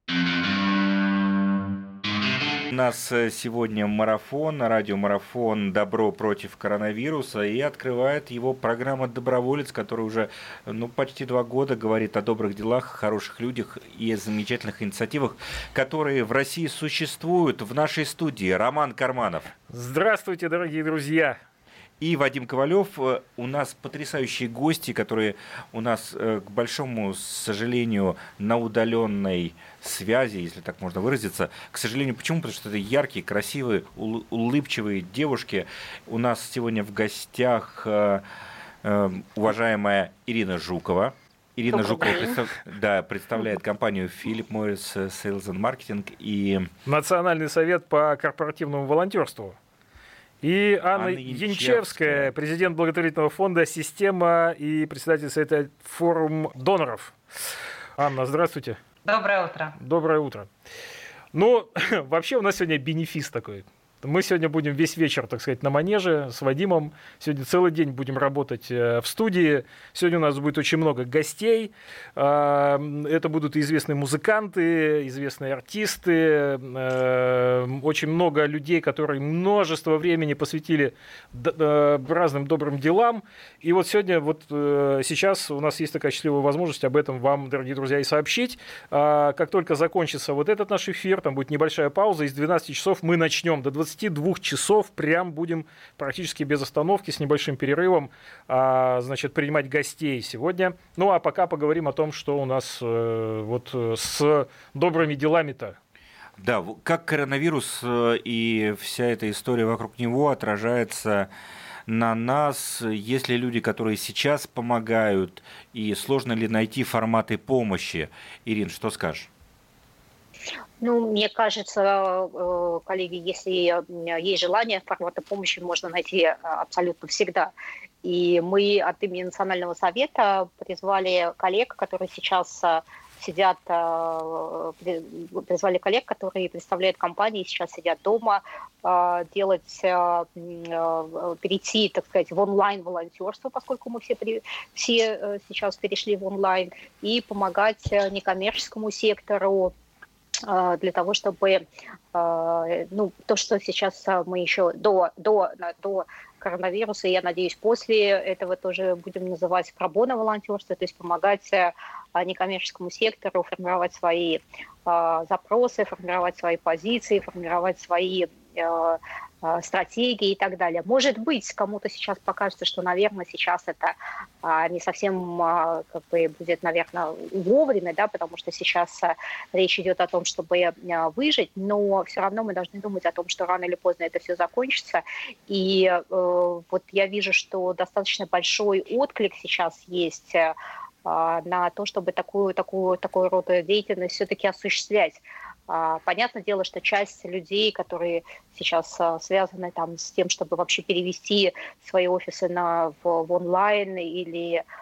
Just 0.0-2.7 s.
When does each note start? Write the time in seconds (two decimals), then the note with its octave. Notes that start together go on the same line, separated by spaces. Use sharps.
0.09 F2
0.27 F2
0.44 G2
2.04 G#2
2.22 C3
2.40 D3